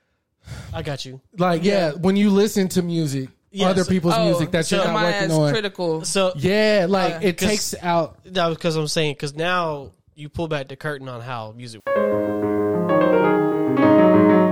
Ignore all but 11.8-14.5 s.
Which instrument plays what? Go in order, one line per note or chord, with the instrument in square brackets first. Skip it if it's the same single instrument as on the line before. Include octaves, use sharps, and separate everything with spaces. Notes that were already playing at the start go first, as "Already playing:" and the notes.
[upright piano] C#5
G#3 C5
G#2
G#2
G#2
G#3
F3
D#3 C#5
F#3 C5
A#4
D#3 G#4
D#3
D#3
C3
C#4
G#2 D#4
F#3
G#2
F#3